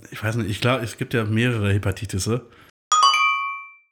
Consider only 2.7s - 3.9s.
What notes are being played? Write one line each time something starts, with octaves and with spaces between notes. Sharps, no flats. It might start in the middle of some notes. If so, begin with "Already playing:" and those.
D#6
C#6
D7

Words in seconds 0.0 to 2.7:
Ich weiß nicht, ich glaube, es gibt ja mehrere Hepatitisse.